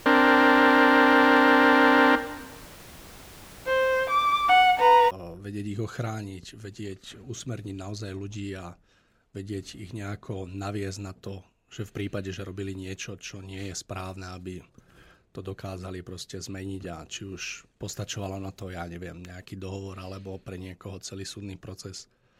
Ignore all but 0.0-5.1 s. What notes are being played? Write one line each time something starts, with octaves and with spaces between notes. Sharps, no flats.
C4 D4 A#4
C5
D6
F#5
B4 A#5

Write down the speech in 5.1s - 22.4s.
vedieť ich ochrániť, vedieť usmerniť naozaj ľudí a vedieť ich nejako naviesť na to, že v prípade, že robili niečo, čo nie je správne, aby to dokázali proste zmeniť a či už postačovalo na to, ja neviem, nejaký dohovor alebo pre niekoho celý súdny proces,